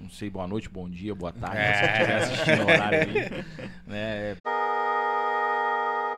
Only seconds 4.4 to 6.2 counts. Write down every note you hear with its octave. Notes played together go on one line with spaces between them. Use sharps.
B3 G#4 A#4 D#5